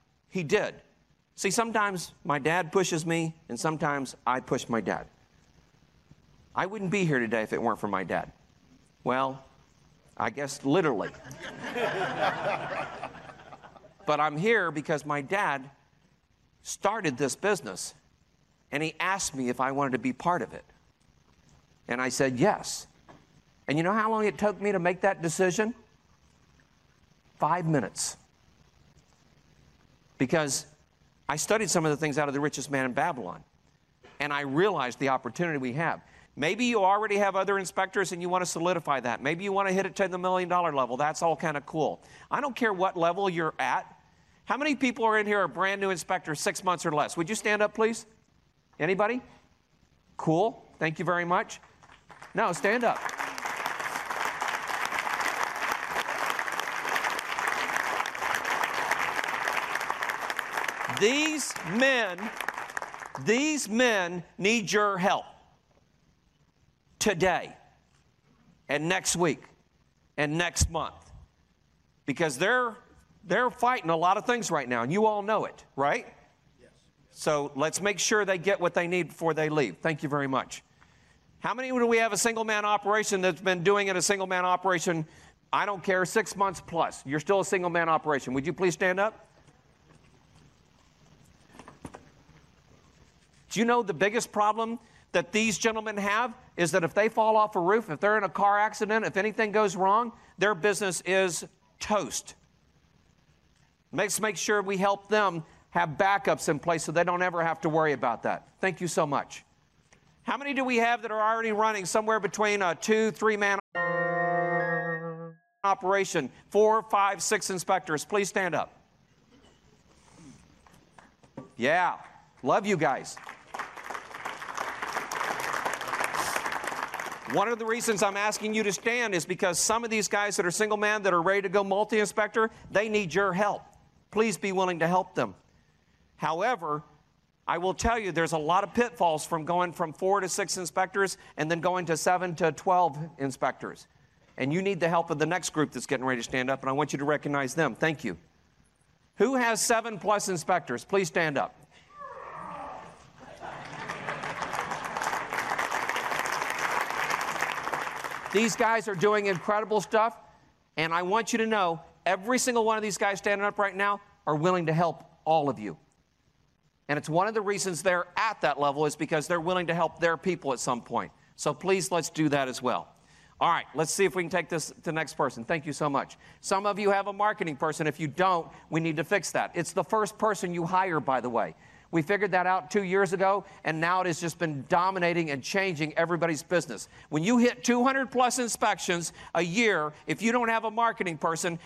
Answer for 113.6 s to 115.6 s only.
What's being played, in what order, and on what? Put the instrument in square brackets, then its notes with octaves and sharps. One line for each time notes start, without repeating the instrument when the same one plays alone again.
[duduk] E3 [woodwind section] F3 [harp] F5 C6 [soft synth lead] A#6
[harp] G#6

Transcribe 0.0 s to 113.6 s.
he did. See, sometimes my dad pushes me, and sometimes I push my dad. I wouldn't be here today if it weren't for my dad. Well, I guess literally. but I'm here because my dad started this business and he asked me if I wanted to be part of it. And I said yes. And you know how long it took me to make that decision? Five minutes. Because I studied some of the things out of the richest man in Babylon. And I realized the opportunity we have. Maybe you already have other inspectors and you want to solidify that. Maybe you want to hit it to the million dollar level. That's all kind of cool. I don't care what level you're at. How many people are in here are brand new inspectors, six months or less? Would you stand up, please? Anybody? Cool. Thank you very much. No, stand up. These men, these men need your help today and next week and next month. Because they're they're fighting a lot of things right now and you all know it right? Yes. so let's make sure they get what they need before they leave. Thank you very much. How many do we have a single man operation that's been doing it a single man operation? I don't care six months plus. You're still a single man operation. Would you please stand up? Do you know the biggest problem that these gentlemen have is that if they fall off a roof, if they're in a car accident, if anything goes wrong, their business is toast. Let's make sure we help them have backups in place so they don't ever have to worry about that. Thank you so much. How many do we have that are already running somewhere between a two, three man